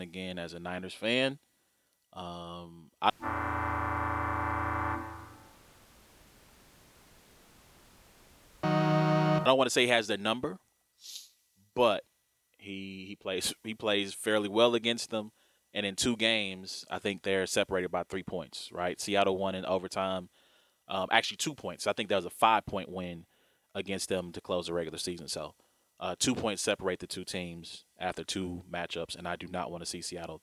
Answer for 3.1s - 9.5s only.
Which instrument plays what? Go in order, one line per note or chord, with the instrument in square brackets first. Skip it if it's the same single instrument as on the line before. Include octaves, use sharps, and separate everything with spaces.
[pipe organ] E2 A2 D4
[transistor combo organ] D#3 F#3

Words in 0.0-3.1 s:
again as a Niners fan. Um, I